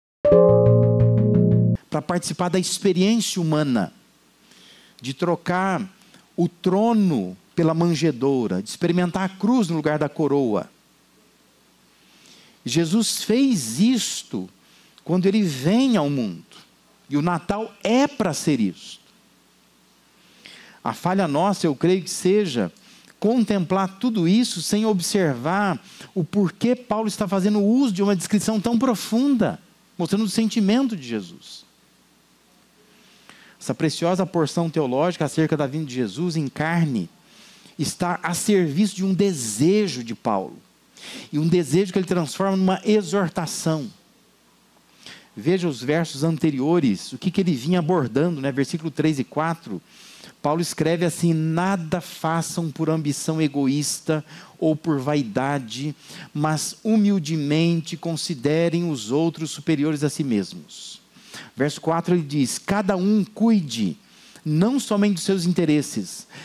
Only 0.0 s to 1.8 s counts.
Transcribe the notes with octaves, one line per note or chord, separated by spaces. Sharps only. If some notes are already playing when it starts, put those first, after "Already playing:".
D5
F3 G#4 C5
A#2
A#2
A#2
A#2
G#3
F3
A#2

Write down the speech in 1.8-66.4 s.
para participar da experiência humana, de trocar o trono pela manjedoura, de experimentar a cruz no lugar da coroa. Jesus fez isto quando ele vem ao mundo. E o Natal é para ser isto. A falha nossa, eu creio que seja contemplar tudo isso sem observar o porquê Paulo está fazendo uso de uma descrição tão profunda, mostrando o sentimento de Jesus. Essa preciosa porção teológica acerca da vinda de Jesus em carne está a serviço de um desejo de Paulo. E um desejo que ele transforma numa exortação. Veja os versos anteriores, o que, que ele vinha abordando, né? versículo 3 e 4. Paulo escreve assim: Nada façam por ambição egoísta ou por vaidade, mas humildemente considerem os outros superiores a si mesmos. Verso 4 ele diz: Cada um cuide não somente dos seus interesses,